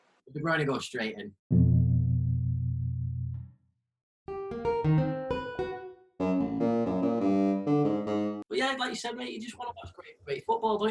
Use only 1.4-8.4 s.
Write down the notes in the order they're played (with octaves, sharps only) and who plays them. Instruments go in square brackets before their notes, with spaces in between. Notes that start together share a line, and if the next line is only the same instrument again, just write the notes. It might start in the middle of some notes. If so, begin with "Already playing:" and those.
[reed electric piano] F2 B2
[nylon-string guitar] G4
A#3
A#4
D#3
C4
B4
F#4
[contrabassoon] F#2
A1
A#2
F#2
A#2
G2
D3
G#2
G#2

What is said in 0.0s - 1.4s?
De Bruyne goes straight in.